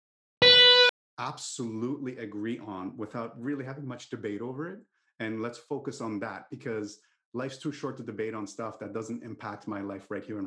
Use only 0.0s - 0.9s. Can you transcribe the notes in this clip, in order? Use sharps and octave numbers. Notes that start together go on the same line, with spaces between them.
B4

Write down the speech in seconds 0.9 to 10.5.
absolutely agree on without really having much debate over it? And let's focus on that because life's too short to debate on stuff that doesn't impact my life right here and